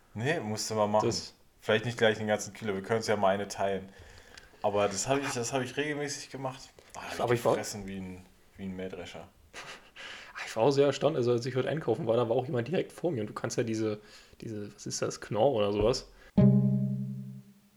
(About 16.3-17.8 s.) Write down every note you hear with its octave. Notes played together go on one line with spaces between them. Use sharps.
C3 G3 G#3